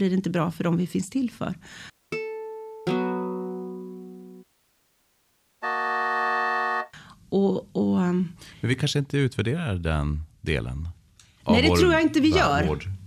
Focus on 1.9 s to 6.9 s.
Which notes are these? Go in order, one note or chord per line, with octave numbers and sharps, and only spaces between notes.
A4
F#3 B3 F#4
A#3 F#4 D#5 A5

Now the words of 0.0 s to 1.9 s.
blir det inte bra för dem vi finns till för.